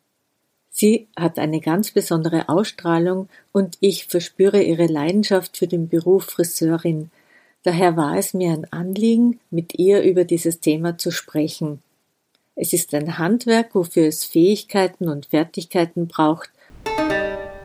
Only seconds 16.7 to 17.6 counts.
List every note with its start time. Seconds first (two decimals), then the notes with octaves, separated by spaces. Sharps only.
16.86 A4
16.98 D#4
17.10 G3